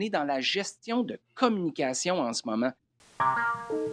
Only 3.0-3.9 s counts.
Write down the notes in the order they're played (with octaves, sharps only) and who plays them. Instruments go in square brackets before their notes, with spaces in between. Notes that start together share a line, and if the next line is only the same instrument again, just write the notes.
[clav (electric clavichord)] C3 [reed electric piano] A#5 D6 G#6
[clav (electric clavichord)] A#3
[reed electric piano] D#4 A4